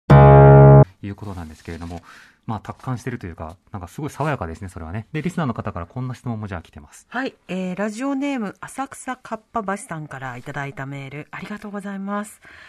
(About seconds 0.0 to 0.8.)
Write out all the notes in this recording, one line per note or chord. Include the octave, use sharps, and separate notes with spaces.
C#2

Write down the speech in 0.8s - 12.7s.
いうことなんですけれども、まあ、達観してるというか、なんかすごい爽やかですね、それはね。で、リスナーの方からこんな質問もじゃあ来てます。はい、えー、ラジオネーム、浅草かっぱ橋さんからいただいたメール、ありがとうございます。